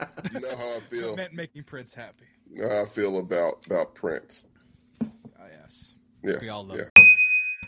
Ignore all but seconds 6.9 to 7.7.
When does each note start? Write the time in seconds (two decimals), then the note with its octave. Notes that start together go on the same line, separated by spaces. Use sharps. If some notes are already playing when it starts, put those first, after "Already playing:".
6.96 D#7